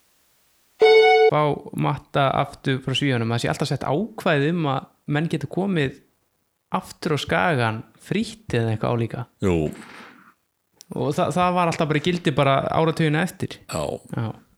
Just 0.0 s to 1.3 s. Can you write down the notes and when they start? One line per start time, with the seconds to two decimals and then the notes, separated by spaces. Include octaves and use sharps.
0.82 A4 F#5